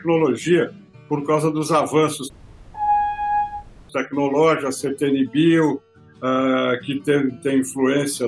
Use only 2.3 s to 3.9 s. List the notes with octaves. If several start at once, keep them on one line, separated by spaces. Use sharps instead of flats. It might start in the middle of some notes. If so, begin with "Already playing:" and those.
G#5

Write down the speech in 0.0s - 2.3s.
Tecnologia, por causa dos avanços